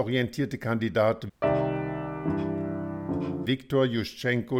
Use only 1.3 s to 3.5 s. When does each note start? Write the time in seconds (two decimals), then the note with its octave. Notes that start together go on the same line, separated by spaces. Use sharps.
1.42 C2 C3 D#3 D5 E5
2.25 G2 E3
3.09 F#2 D3 F3